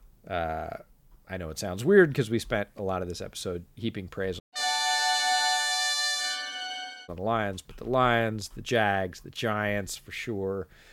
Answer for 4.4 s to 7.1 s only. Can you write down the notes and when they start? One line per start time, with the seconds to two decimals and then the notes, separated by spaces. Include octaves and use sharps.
4.57 D5 F#5 A5
6.18 F#5 F#6 G6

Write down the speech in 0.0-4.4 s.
uh, I know it sounds weird because we spent a lot of this episode heaping praise